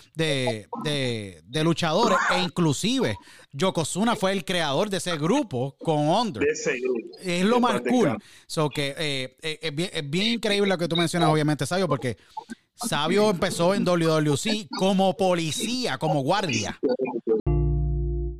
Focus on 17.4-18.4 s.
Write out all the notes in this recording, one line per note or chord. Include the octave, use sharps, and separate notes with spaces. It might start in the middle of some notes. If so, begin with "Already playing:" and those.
A#1 D3 F4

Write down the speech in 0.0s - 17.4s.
de, de, de luchadores e inclusive Yokozuna fue el creador de ese grupo con Under. De ese grupo. Es lo más cool. So que eh, eh, es, bien, es bien increíble lo que tú mencionas, obviamente, Sabio, porque Sabio empezó en WWC como policía, como guardia,